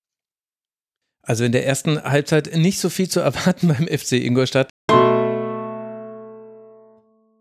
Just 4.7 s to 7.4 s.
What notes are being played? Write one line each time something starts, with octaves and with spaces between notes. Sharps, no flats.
B2 A3 C6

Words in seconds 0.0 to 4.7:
Also in der ersten Halbzeit nicht so viel zu erwarten beim FC Ingolstadt.